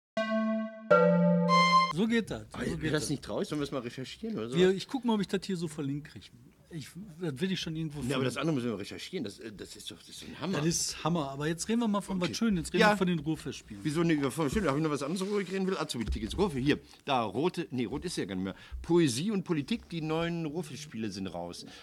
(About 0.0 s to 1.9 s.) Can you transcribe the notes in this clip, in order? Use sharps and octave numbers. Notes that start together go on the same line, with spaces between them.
A3
F3 B4 D5
C6